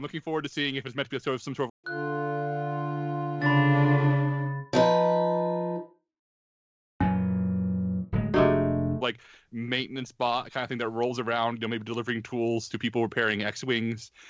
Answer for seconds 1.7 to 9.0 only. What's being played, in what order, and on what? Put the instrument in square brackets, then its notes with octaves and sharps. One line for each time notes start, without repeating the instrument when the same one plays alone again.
[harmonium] D3 F4 [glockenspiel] F#6
[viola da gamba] C#3 [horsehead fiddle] D4 [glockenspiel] B5 A6
[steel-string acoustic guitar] F3 D#4 B4
[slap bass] F#2 A#2 E3 [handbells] C#4
[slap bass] D1 A2 G#3
[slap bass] F1 D4 [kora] G#3 A3 D#4 [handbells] F#4 G4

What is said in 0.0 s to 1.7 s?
I'm looking forward to seeing if it's meant to be sort of some sort of